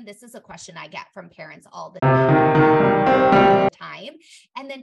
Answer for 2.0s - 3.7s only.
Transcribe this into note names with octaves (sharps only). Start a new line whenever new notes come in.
C3
D#3
D#3
G3
C4
G3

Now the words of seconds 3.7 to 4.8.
time. And then